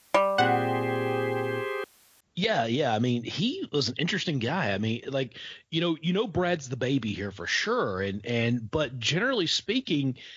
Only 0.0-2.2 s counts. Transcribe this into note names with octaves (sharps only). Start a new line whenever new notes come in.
G3
A#2 C4 G4 G#4 C5 F#5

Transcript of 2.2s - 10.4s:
Yeah, yeah. I mean, he was an interesting guy. I mean, like, you know, you know, Brad's the baby here for sure, and and but generally speaking,